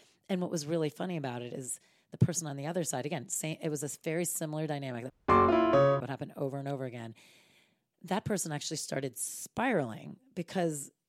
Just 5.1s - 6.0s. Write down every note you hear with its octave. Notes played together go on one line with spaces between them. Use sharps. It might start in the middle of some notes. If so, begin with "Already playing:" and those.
F#1 F#4 C6 D6
E4 F4
C#3 C#5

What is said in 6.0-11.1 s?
would happen over and over again. That person actually started spiraling because